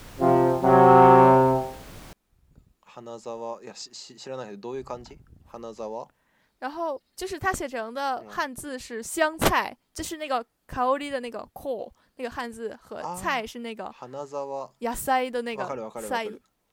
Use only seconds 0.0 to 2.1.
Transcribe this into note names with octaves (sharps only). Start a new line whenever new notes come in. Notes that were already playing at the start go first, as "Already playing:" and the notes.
C3 F3
C3 F#3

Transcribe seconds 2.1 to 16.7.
花泽花，呀，知知，知らないけどどういう感じ？花泽花。然后就是他写成的汉字是香菜，就是那个咖喱的那个 call 那个汉字和菜是那个花泽花，野菜的那个菜。